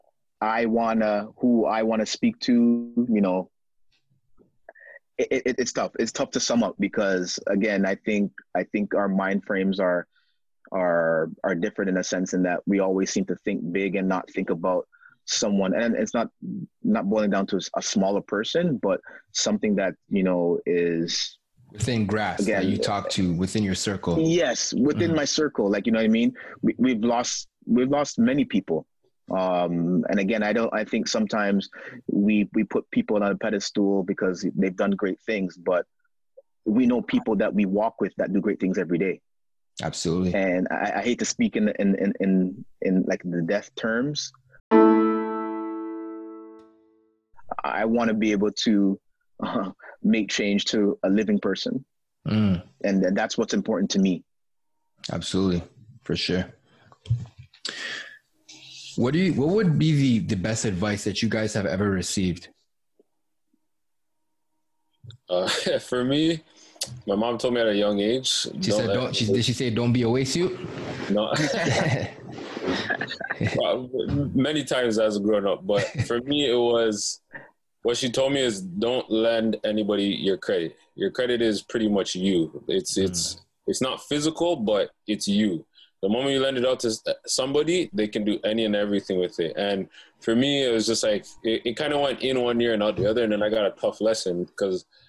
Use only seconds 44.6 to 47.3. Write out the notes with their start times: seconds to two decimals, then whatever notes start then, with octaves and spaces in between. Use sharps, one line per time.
44.71 A3 E4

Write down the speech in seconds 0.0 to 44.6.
I wanna who I wanna speak to, you know, it, it, it's tough. It's tough to sum up because again, I think I think our mind frames are are are different in a sense in that we always seem to think big and not think about someone. And it's not not boiling down to a smaller person but something that you know is within grasp again, that you talk to within your circle. Yes within mm. my circle. Like you know what i mean? We, we've lost we've lost many people um, and again i don't i think sometimes we we put people on a pedestal because they've done great things but we know people that we walk with that do great things every day Absolutely. And I, I hate to speak in, in, in, in, in like the death terms.